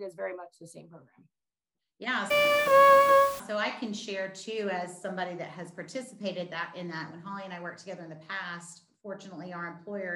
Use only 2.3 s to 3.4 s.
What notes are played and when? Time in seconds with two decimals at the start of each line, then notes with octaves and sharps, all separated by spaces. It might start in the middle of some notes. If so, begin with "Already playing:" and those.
Already playing: D5
2.69 C#5